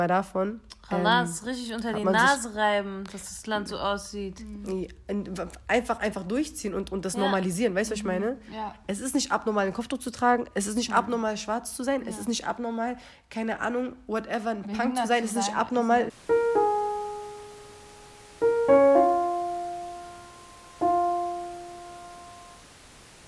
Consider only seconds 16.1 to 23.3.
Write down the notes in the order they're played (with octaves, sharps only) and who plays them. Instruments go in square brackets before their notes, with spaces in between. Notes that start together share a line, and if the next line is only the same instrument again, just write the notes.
[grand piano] A#4
G#4
A#4
C#4 C#5
F4 F5
F4 F5